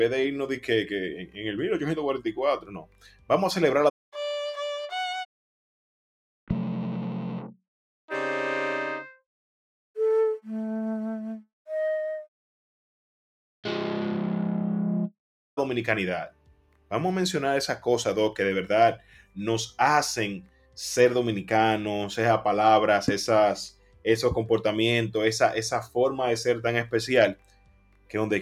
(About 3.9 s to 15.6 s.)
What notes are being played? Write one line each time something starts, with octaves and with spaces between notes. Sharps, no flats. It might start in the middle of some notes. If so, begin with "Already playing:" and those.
D5
D5
F#5
C3 F3 F#3 A3
C#3 C4 D#4 G4 C5 D5
A4
A3
D#5
F3 G#3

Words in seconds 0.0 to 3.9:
vez de irnos que, que en el 1844, no. Vamos a celebrar la